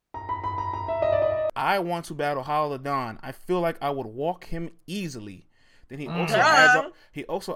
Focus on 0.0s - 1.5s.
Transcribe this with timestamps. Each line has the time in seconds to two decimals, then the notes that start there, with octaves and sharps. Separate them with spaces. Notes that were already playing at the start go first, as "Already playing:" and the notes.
0.14 A#5
0.29 B5
0.44 B5
0.58 A#5
0.73 A#5
0.88 E5
1.02 D#5
1.12 D5
1.22 D#5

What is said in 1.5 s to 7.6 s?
"I want to battle Hollow Dawn. I feel like I would walk him easily." Then he also mm-hmm. adds on, uh-huh. he also